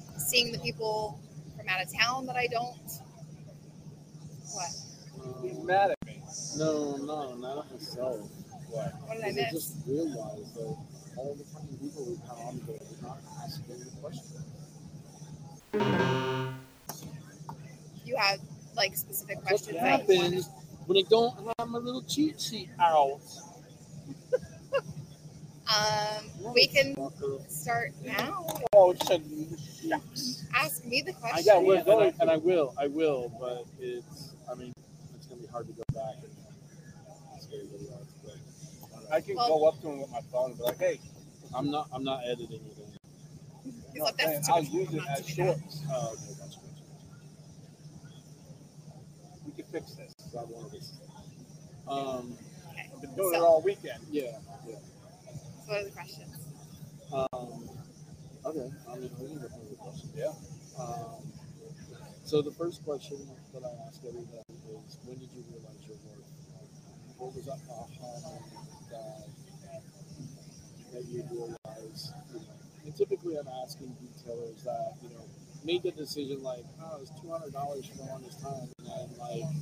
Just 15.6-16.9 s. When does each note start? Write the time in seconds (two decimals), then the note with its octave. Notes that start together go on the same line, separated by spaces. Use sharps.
15.73 G#3
15.80 C3
15.86 G2
15.93 F3
15.99 C3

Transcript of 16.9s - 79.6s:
You have like specific What questions What happens when I don't have my little cheat sheet out? Um, we can start now. Oh, shucks. Ask me the question. I got and, I, and I will, I will, but it's, I mean, it's gonna be hard to go back and ask everybody else. But I can go up to him with my phone and be like, hey, I'm not, I'm not editing it. In. no, Look, that's I'll use it as shorts. Oh, okay, gotcha, We can fix this. one of these. Um, I've been doing it all weekend. yeah, yeah. So what are the questions? Um, okay, I mean, we can go through the questions. Yeah. Um, so the first question that I ask everybody is, when did you realize your worth? What was that aha moment that, that you know, and typically, I'm asking retailers that you know made the decision like, oh, it's two hundred dollars for the longest time, and then like,